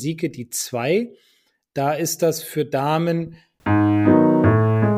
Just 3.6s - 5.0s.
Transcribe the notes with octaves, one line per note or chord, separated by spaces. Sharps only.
G#2
D#3 F#3 B3 D#4
A2
G#3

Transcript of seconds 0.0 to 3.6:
Sieke die zwei. Da ist das für Damen